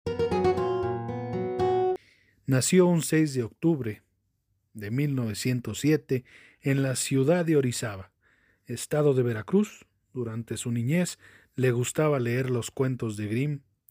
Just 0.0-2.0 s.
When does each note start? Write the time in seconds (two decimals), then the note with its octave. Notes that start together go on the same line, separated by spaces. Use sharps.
0.06 B3 A#4
0.19 A#4
0.31 F#3 G#4
0.44 F#4
0.57 A#2 F4
0.83 A#2
1.08 B3
1.33 F#3
1.59 A#2 F#4